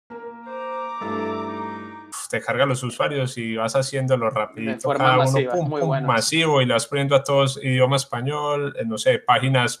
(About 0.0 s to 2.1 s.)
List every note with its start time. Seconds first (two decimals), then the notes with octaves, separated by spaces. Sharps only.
0.10 A#3 A#4
0.46 C5 A#5 D6
1.01 G2 A3 E4 A4
1.48 D#4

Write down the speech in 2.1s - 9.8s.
te carga los usuarios y vas haciéndolo rapidito. cada uno, masivo y le vas poniendo a todos idioma español, eh, no sé, páginas